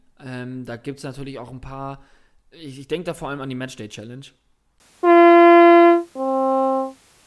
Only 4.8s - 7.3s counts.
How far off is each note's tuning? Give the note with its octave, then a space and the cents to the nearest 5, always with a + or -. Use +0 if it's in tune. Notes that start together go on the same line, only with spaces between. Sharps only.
F4 -35
C4 +25